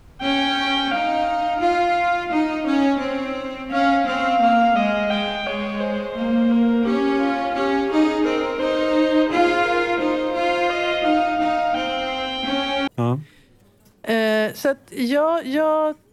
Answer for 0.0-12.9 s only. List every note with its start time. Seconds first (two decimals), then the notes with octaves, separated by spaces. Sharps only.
0.21 C#4 G5
0.91 D#4 F5
1.61 F4 F5
2.31 D#4 D#5
2.66 C#4 C#5
3.01 C4
3.70 C#4 F5
4.06 C4 F5
4.41 A#3
4.75 G#3 D#5
5.10 G#3 G5
5.45 G#3 C#5
5.81 C5
6.15 A#3
6.51 A#4
6.85 C#4 G4
7.20 F4
7.55 C#4 G4
7.90 D#4 G#4
8.24 C4 A#4
8.59 D#4 C5
9.29 F4 G#4
9.65 A#4
9.99 D#4 C5
10.35 F4
10.69 D#5
11.04 D#4 F5
11.39 D#4
11.74 C4 G5
12.44 C#4